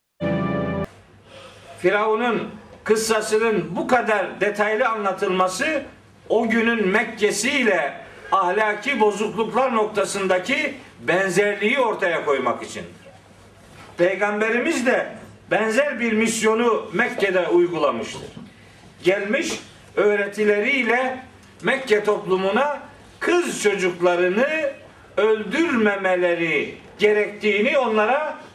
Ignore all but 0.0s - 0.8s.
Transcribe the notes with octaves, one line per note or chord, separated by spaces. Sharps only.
F2 C#3 E3 G3 D5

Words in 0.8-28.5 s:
Firavun'un kıssasının bu kadar detaylı anlatılması o günün Mekke'si ile ahlaki bozukluklar noktasındaki benzerliği ortaya koymak içindir. Peygamberimiz de benzer bir misyonu Mekke'de uygulamıştır. Gelmiş öğretileriyle Mekke toplumuna kız çocuklarını öldürmemeleri gerektiğini onlara